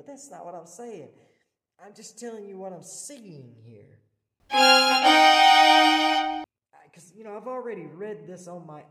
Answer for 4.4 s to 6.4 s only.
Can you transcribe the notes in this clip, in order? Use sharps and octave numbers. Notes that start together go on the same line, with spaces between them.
C4 G#5 F6
D#4 F#5 G5